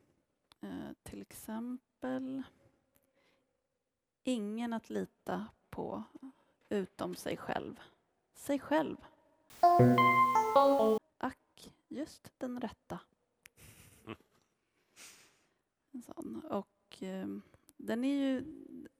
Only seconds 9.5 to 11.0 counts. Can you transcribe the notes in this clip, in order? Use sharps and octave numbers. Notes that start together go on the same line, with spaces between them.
F4
B2
C6
A4
C#4
A3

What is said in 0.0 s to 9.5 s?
eh, till exempel Ingen att lita på utom sig själv. Sig själv.